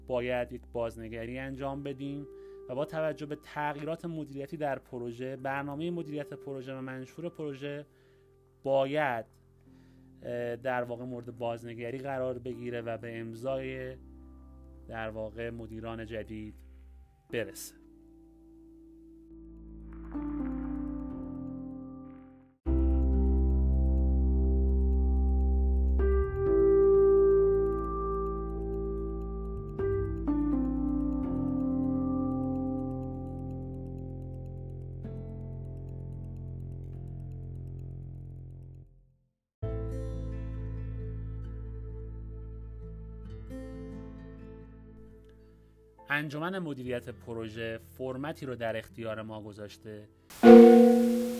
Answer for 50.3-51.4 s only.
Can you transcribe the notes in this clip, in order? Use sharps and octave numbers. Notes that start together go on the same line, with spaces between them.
A#3 F4 A#4 B4 F#5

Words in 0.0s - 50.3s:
باید یک بازنگری انجام بدیم و با توجه به تغییرات مدیریتی در پروژه برنامه مدیریت پروژه و منشور پروژه باید در واقع مورد بازنگری قرار بگیره و به امضای در واقع مدیران جدید برسه. انجمن مدیریت پروژه فرمتی رو در اختیار ما گذاشته